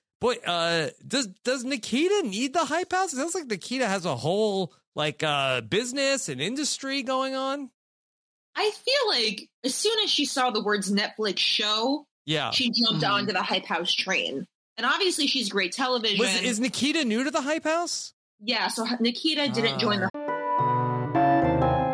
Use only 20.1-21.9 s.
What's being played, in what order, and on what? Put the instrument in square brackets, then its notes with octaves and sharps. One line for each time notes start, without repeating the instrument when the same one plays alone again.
[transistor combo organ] D4
[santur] B4
[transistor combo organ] B2 D3 [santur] D#6
[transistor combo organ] C#3 A5 [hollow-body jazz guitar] E4 C#5 F5
[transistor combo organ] D#2 C3 [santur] C5 A5
[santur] C4 G#5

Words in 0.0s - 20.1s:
boy, uh, does does Nikita need the hype house? It sounds like Nikita has a whole like uh business and industry going on. I feel like as soon as she saw the words Netflix show, Yeah, she jumped Mhm. onto the hype house train. And obviously, she's great television. was is Nikita new to the hype house? Yeah, so Nikita didn't join the Oh.